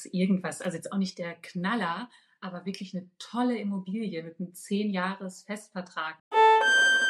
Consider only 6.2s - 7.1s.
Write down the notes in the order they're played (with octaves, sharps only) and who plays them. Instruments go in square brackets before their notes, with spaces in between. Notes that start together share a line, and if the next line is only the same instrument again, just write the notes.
[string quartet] A4
G6